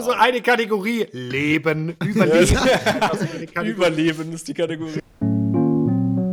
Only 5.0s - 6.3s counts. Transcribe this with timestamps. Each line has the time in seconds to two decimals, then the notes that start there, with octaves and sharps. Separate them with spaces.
5.22 A2 F#3 A3 C#4
5.54 D#3 A#3 C#4 F4
5.86 A#2 F#3 C4
6.18 F#3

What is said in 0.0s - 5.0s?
so eine Kategorie. Leben, Überleben. Das ist Kategorie. Überleben ist die Kategorie.